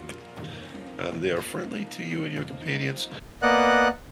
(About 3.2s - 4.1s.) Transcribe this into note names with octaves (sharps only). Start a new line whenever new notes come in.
A#3 B3 D5 D#5 F#5 F#6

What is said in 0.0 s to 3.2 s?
uh, they are friendly to you and your companions.